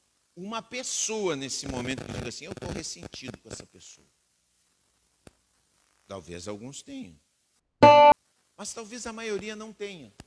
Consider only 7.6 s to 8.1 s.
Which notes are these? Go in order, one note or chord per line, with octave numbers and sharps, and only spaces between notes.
D4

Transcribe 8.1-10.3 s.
mas talvez a maioria não tenha.